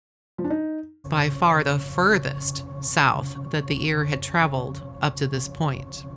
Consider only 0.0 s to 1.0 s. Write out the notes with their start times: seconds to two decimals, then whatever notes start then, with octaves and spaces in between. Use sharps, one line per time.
0.38 F3
0.44 D4
0.50 D#4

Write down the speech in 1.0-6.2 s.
by far the furthest south that the ear had traveled up to this point.